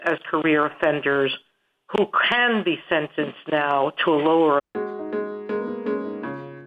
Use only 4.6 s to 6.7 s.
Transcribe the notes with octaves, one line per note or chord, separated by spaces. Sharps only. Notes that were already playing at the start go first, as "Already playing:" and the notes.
G#3 F#4
D#4
G#3
G#3 A#3
B3
A#3
G#3 C#4
D#4
C#3 F4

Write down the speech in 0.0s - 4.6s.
as career offenders who can be sentenced now to a lower